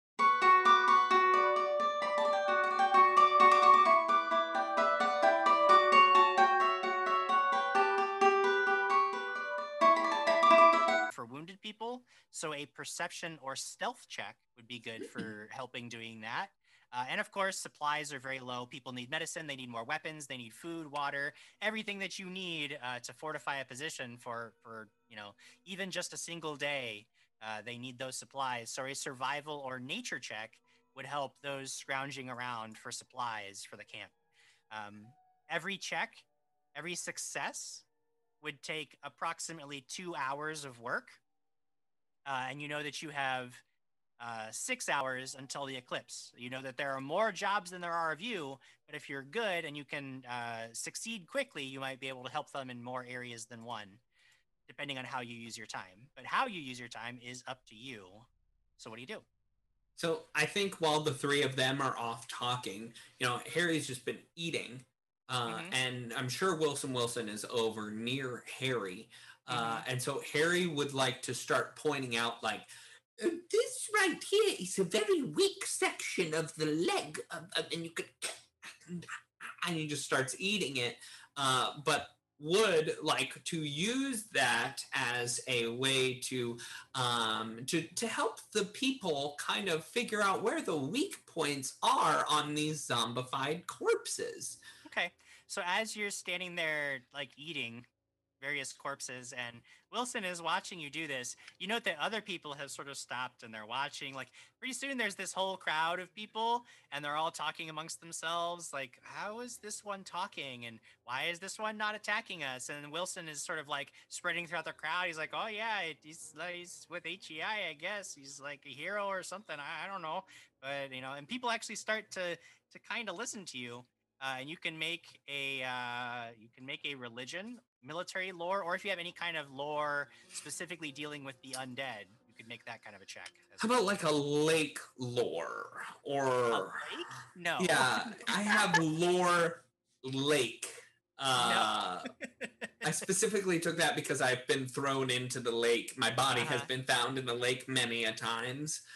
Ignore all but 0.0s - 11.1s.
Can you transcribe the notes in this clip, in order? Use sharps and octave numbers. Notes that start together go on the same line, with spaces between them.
B4 C#6
F#4 C#6
B4 D6
B4 C#6
F#4
D5
D5
D5
D5 B5
A5
D5
G5
F#4 F#5
F#5
D5
G5
F#4 C#6
D5 D6
F#4 C#6
D6
F#4 C#6
D6
E4 C#6
B4 D6
E4 D6
D5 G5
B4 E5
D5 F#5
E4 G5
D5 B5
F#4 D6
C#5 C#6
F#4 A5
F#4 G5
C#5 E5
F#4 F#5
C#5 E5
C#5 F#5
B4 G5
G4 A5
G4
G4
B4
G4
G4 C#6
B4
D5
D5
E4 C#6
B5
D5
A5
E4 B5
D6
E4
D6
E4 E5
F#5